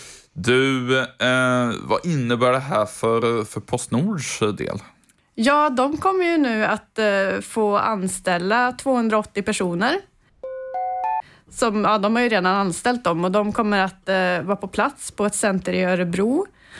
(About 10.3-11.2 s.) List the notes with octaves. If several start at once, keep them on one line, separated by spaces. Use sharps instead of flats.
C5
F#5
A5